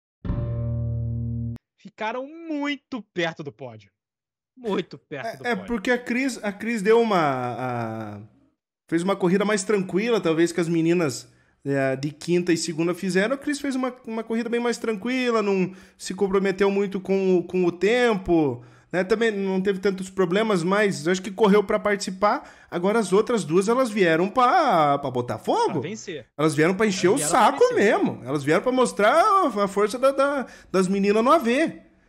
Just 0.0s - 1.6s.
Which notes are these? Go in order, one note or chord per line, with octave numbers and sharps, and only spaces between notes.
D#2 A#2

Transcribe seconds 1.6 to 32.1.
ficaram muito perto do pódio. Muito perto é, do é, pódio. É porque a Cris, a Cris deu uma. A, fez uma corrida mais tranquila, talvez que as meninas é, de quinta e segunda fizeram. A Cris fez uma, uma corrida bem mais tranquila, não se comprometeu muito com, com o tempo. Né? Também não teve tantos problemas, mas acho que correu para participar. Agora as outras duas elas vieram para botar fogo. Pra vencer. Elas vieram para encher elas o saco mesmo. Elas vieram para mostrar a força da, da, das meninas no AV.